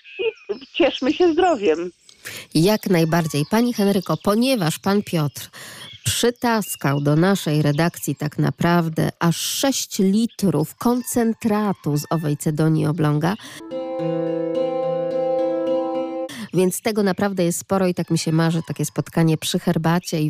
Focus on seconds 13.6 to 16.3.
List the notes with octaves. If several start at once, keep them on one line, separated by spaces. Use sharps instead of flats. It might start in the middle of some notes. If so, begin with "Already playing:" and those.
Already playing: E4 A4
C4
E3
A4
C4
E3
C4
E4
C4
C4